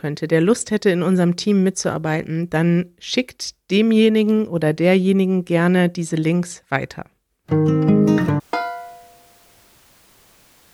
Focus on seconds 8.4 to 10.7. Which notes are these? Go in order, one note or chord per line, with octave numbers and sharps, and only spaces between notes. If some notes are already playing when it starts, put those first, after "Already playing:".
B4 F5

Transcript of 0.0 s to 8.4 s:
könnte, der Lust hätte, in unserem Team mitzuarbeiten, dann schickt demjenigen oder derjenigen gerne diese Links weiter.